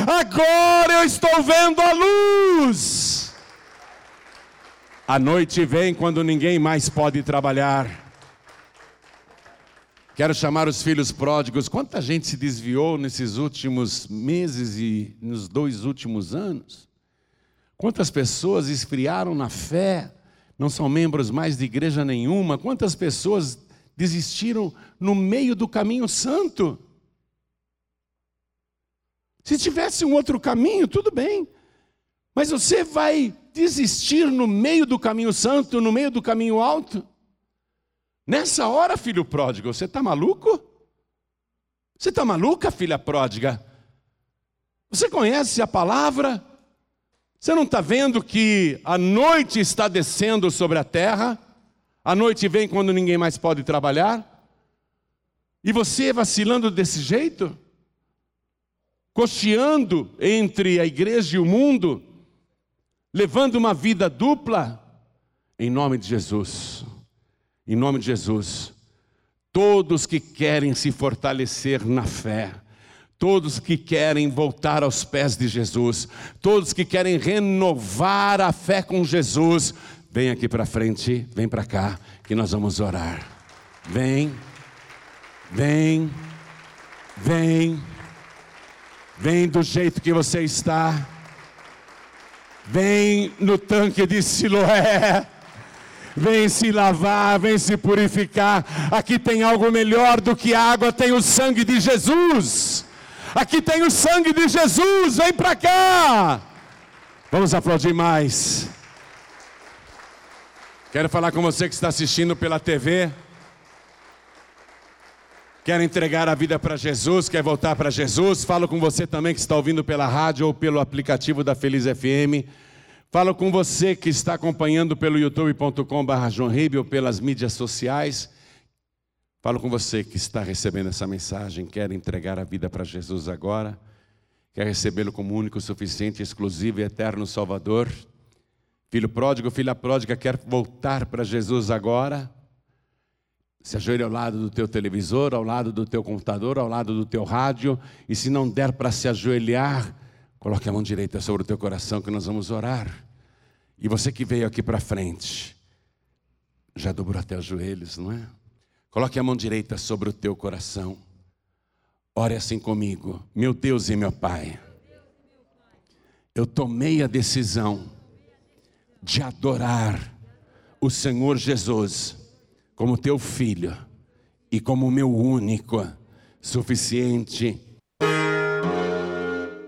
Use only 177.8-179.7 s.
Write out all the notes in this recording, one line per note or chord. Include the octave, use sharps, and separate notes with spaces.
D#3 G#4
F2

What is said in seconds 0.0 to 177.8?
agora eu estou vendo a luz. A noite vem quando ninguém mais pode trabalhar. Quero chamar os filhos pródigos. Quanta gente se desviou nesses últimos meses e nos dois últimos anos? Quantas pessoas esfriaram na fé, não são membros mais de igreja nenhuma? Quantas pessoas desistiram no meio do caminho santo? Se tivesse um outro caminho, tudo bem. Mas você vai desistir no meio do caminho santo, no meio do caminho alto? Nessa hora, filho pródigo, você está maluco? Você está maluca, filha pródiga? Você conhece a palavra? Você não está vendo que a noite está descendo sobre a terra? A noite vem quando ninguém mais pode trabalhar? E você vacilando desse jeito? Cocheando entre a igreja e o mundo? Levando uma vida dupla? Em nome de Jesus. Em nome de Jesus, todos que querem se fortalecer na fé, todos que querem voltar aos pés de Jesus, todos que querem renovar a fé com Jesus, vem aqui para frente, vem para cá, que nós vamos orar. Vem, vem, vem, vem do jeito que você está, vem no tanque de Siloé vem se lavar, vem se purificar. Aqui tem algo melhor do que água, tem o sangue de Jesus. Aqui tem o sangue de Jesus, vem para cá. Vamos aplaudir mais. Quero falar com você que está assistindo pela TV. Quer entregar a vida para Jesus, quer voltar para Jesus? Falo com você também que está ouvindo pela rádio ou pelo aplicativo da Feliz FM. Falo com você que está acompanhando pelo youtube.com.br ou pelas mídias sociais. Falo com você que está recebendo essa mensagem, quer entregar a vida para Jesus agora, quer recebê-lo como único, suficiente, exclusivo e eterno Salvador. Filho pródigo, filha pródiga, quer voltar para Jesus agora. Se ajoelhe ao lado do teu televisor, ao lado do teu computador, ao lado do teu rádio, e se não der para se ajoelhar, Coloque a mão direita sobre o teu coração que nós vamos orar. E você que veio aqui para frente, já dobrou até os joelhos, não é? Coloque a mão direita sobre o teu coração. Ore assim comigo. Meu Deus e meu Pai, eu tomei a decisão de adorar o Senhor Jesus como teu filho e como meu único, suficiente,